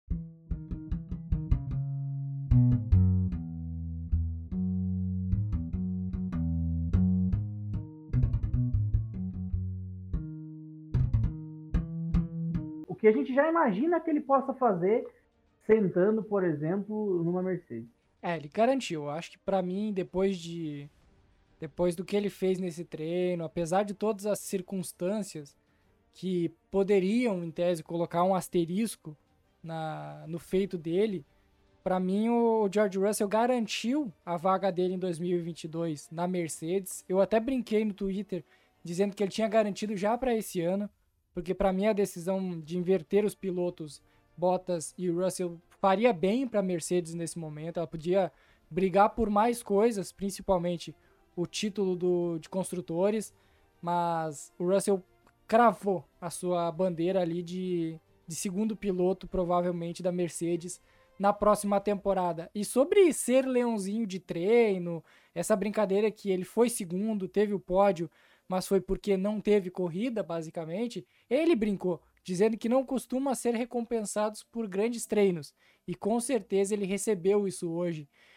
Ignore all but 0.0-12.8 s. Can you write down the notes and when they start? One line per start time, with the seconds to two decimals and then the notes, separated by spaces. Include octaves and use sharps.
0.11 E3
0.51 D#3
0.71 D#3
0.91 E3
1.11 E3
1.32 D#3
1.51 C#3
1.71 C#3
2.51 B2
2.72 G#2
2.92 F#2
3.32 E2
4.12 E2
4.52 F#2
5.32 G#2
5.52 E2
5.73 F#2
6.13 F#2
6.32 E2
6.93 F#2
7.32 G#2
7.74 D#3
8.13 B2
8.23 A2
8.33 A2
8.43 G#2
8.53 B2
8.74 G#2
8.94 A2
9.14 F#2
9.33 F#2
9.53 F#2
10.13 D#3
10.94 B2
10.99 A2
11.03 G#2
11.13 A2
11.23 D#3
11.74 E3
12.14 E3
12.54 D#3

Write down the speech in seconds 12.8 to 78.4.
O que a gente já imagina que ele possa fazer sentando, por exemplo, numa Mercedes. É, ele garantiu. Acho que para mim, depois de. Depois do que ele fez nesse treino, apesar de todas as circunstâncias que poderiam, em tese, colocar um asterisco na, no feito dele, para mim, o George Russell garantiu a vaga dele em 2022 na Mercedes. Eu até brinquei no Twitter dizendo que ele tinha garantido já para esse ano, porque para mim a decisão de inverter os pilotos Bottas e Russell faria bem para a Mercedes nesse momento. Ela podia brigar por mais coisas, principalmente o título do, de construtores, mas o Russell cravou a sua bandeira ali de, de segundo piloto, provavelmente da Mercedes na próxima temporada. E sobre ser leãozinho de treino, essa brincadeira que ele foi segundo, teve o pódio, mas foi porque não teve corrida, basicamente, ele brincou, dizendo que não costuma ser recompensados por grandes treinos. E com certeza ele recebeu isso hoje.